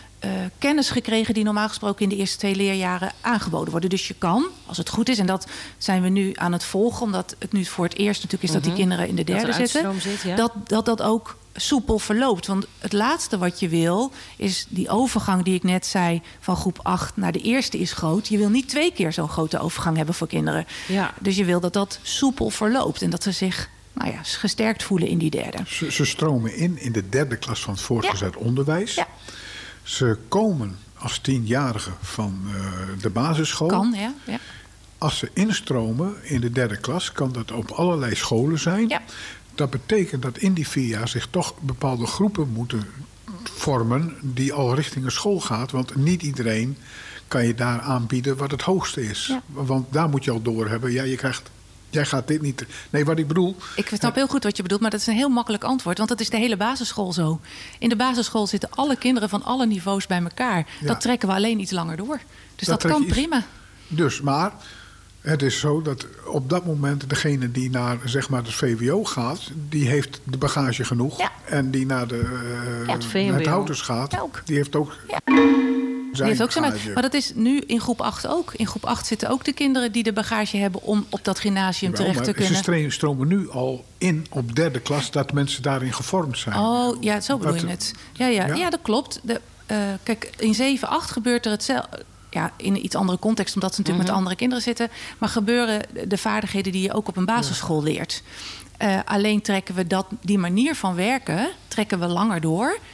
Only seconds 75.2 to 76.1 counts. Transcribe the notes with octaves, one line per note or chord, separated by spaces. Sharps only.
C4 C#4 D#4 A#4